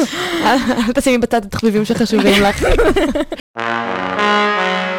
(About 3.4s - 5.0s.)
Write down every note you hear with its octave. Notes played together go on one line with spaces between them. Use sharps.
A#2
F#2
G#3
F#3